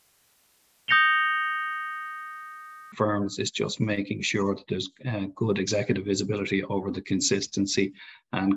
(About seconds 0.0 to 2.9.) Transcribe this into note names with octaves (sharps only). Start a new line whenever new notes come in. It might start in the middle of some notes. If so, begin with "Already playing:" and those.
D#6 G6 A#6 C#7 F7 G7